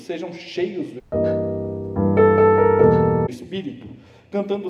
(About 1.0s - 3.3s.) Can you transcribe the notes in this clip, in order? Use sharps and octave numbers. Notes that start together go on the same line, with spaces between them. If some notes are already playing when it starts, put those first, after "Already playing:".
G2 E3 G3 A#3 D#5
G2 E3 G3 A#3
A4
A4
A#4
E2 B2 G3 A#3 A4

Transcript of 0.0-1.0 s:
sejam cheios do